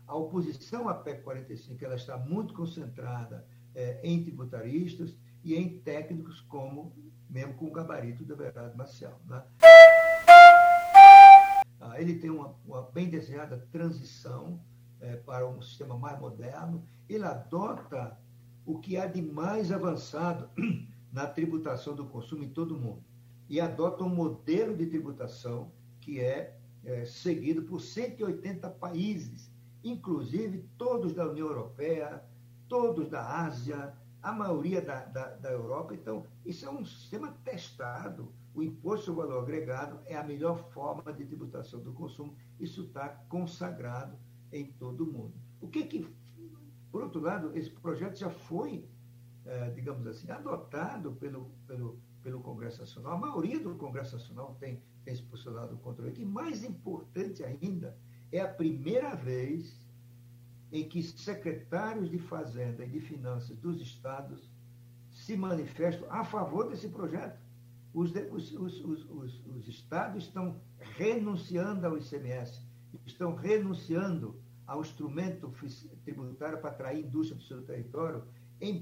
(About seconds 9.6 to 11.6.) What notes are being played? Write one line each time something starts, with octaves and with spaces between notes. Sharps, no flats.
E5
F5
G5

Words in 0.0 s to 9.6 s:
A oposição à PEC 45 ela está muito concentrada é, em tributaristas e em técnicos como, mesmo com o gabarito do Everardo Marcial. Né?